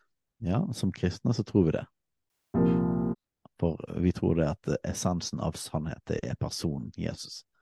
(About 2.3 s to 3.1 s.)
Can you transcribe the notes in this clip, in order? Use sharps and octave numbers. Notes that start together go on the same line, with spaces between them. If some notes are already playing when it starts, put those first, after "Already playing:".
C2 A#2 F3 A#3